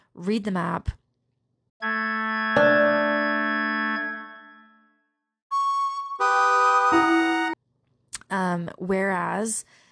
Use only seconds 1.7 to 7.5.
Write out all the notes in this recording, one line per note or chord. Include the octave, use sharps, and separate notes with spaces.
A3 G#6
D4
C#6
G4 B4 D#6
E4 F#5 A#5